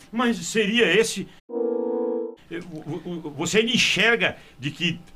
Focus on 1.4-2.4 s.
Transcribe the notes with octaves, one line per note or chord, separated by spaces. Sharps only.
A#3 B3 C#4 E4 A4 A#4